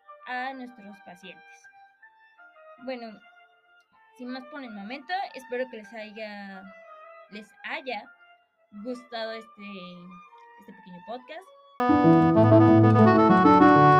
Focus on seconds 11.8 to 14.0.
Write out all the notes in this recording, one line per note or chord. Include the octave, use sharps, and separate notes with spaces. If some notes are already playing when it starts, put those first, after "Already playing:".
Already playing: B3
D4
E3
E3
A2 A3
B3
A3 E4
B3
A2
A3 B3
A3 B3
F#4
E4 A4
F#3 F#4
D4 A4
D4 F#4
D3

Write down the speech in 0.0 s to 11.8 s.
a nuestros pacientes. Bueno, sin más por el momento, espero que les haya les haya gustado este, este pequeño podcast.